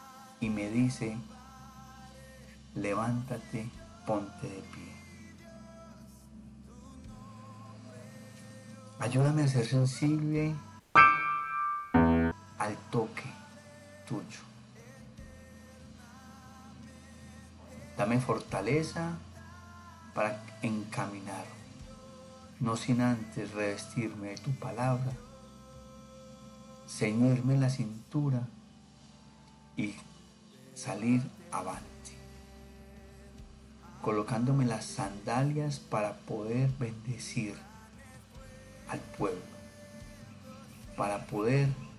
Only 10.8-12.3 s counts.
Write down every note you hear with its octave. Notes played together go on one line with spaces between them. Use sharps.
D6 E6 G6 C#7 D7 E7
E2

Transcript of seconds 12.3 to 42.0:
al toque tuyo. Dame fortaleza para encaminar, no sin antes revestirme de tu palabra, ceñirme la cintura y salir avante, colocándome las sandalias para poder bendecir al pueblo para poder